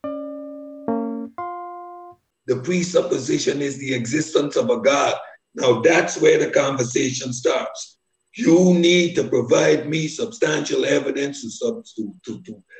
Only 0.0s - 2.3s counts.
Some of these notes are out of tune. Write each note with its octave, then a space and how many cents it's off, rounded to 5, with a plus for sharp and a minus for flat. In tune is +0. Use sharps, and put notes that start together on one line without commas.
C#4 +0 D5 +30
A#3 -30 C#4 +0
F4 +5 F5 +20 C6 +0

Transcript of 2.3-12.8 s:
The presupposition is the existence of a God. Now that's where the conversation starts. You need to provide me substantial evidence to, to, to,